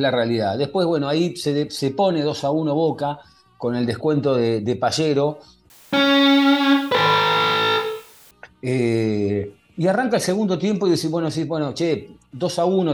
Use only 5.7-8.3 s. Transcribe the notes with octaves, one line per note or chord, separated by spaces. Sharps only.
C#4
A4 B4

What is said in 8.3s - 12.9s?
eh, y arranca el segundo tiempo y decís, bueno, sí, bueno, che, 2 a 1